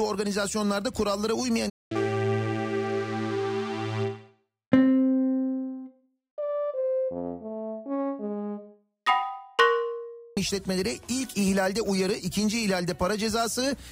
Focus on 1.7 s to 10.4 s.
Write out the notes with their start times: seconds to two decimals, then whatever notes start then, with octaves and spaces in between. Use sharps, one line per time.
1.91 A2 G4
4.73 C4
6.38 D5
6.74 C5
7.11 F2
7.41 A3
7.86 C#4
8.20 G#3
9.06 F#5 G5 B5 D#6 A#6
9.59 A#4 C6 C#6 F#6 A#6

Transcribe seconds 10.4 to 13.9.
işletmelere ilk ihlalde uyarı, ikinci ihlalde para cezası,